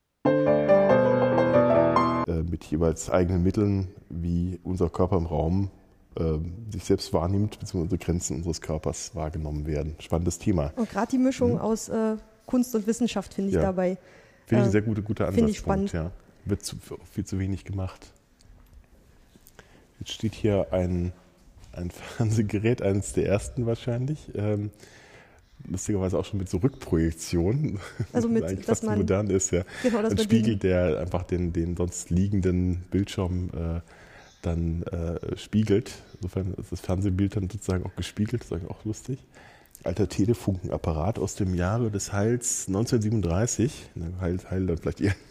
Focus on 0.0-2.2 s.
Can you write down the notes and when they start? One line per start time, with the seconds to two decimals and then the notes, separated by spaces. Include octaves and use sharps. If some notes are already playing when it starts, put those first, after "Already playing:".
0.25 D3 C5
0.46 D2 D5
0.68 G3 D5
0.89 B2 C5
1.05 B4
1.11 B2
1.22 C5
1.31 E2
1.38 C5
1.53 B2 D5
1.70 E5
1.74 E2 D5
1.96 E2 C6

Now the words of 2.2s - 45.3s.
äh, mit jeweils eigenen Mitteln, wie unser Körper im Raum ähm, sich selbst wahrnimmt, beziehungsweise unsere Grenzen unseres Körpers wahrgenommen werden. Spannendes Thema. Und gerade die Mischung aus äh, Kunst und Wissenschaft finde ich Mhm. Ja. dabei. Finde ich ein Äh, sehr guter, guter finde ich Ansatzpunkt. spannend. Ja. Wird zu, viel zu wenig gemacht. Jetzt steht hier ein, ein Fernsehgerät, eines der ersten wahrscheinlich. Ähm, lustigerweise auch schon mit so Rückprojektion. Also mit, Eigentlich dass man- modern ist, ja. Genau, ein Spiegel, der einfach den, den sonst liegenden Bildschirm äh, dann äh, spiegelt. Insofern ist das Fernsehbild dann sozusagen auch gespiegelt, das ist eigentlich auch lustig. Alter Telefunkenapparat aus dem Jahre des Heils 1937. Ne, Heil, Heil dann vielleicht eher